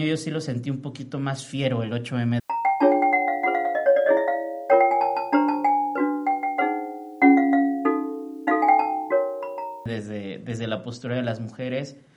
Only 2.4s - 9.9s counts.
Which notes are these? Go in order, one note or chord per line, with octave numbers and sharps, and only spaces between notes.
A#5
G5
D4 F4 G#4 C#5 A5
G5
G5
F#5
F5
F4 G#4 C5 F#5
F5
F5
D#5
C#5
D5
E4 G#4 C#5 D#5
E5
F5
F4 A#4 C#5 G5
G5
G#5
A5
A5
D4 G4 C5 A#5
A5
G#5
D4 F#4 B4
G5
G5
D#4 G#4 C5 F#5
C#4 F4 G#4 F#5
F5
F5
D#4 F#4 A4
D#4 F#4 A4 F5
G#5
G5
A5
F#4 A#4 C#5
B5
A#5